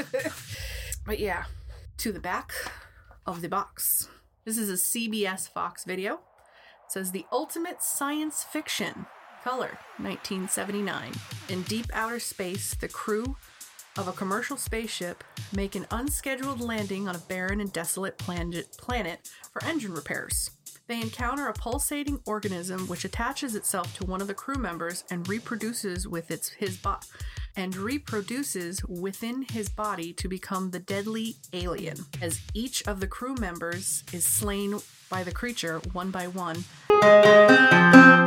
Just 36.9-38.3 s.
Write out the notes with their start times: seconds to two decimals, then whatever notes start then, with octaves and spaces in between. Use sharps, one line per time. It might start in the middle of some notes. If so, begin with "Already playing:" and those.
Already playing: G#4
37.02 G#3
37.25 G#3
37.49 C4
37.71 F3
37.93 C4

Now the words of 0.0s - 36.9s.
but yeah, to the back of the box. This is a CBS Fox video. It says the ultimate science fiction. Color 1979. In deep outer space, the crew of a commercial spaceship make an unscheduled landing on a barren and desolate planet, for engine repairs. They encounter a pulsating organism which attaches itself to one of the crew members and reproduces with its his body and reproduces within his body to become the deadly alien. As each of the crew members is slain by the creature one by one,